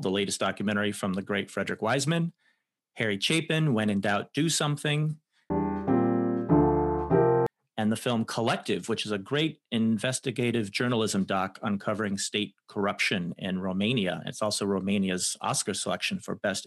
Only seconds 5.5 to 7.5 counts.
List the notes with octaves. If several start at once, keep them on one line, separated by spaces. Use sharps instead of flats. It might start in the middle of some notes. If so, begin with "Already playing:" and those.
Already playing: E2 G3 D4
A#2 G3 C4
D2 D3 F3
C3 F3 C4 G4 A#4